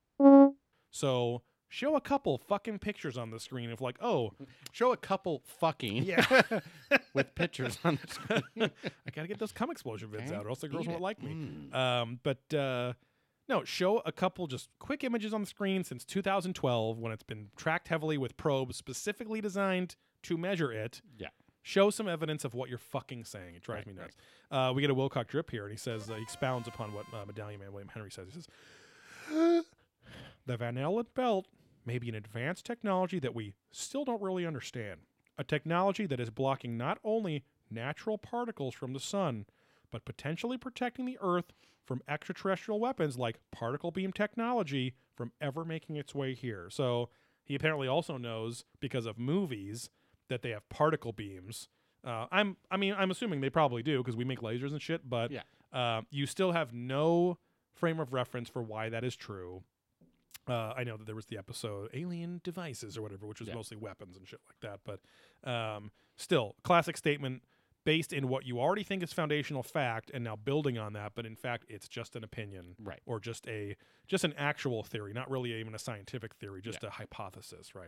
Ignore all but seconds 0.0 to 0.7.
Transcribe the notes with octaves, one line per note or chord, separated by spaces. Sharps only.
C#4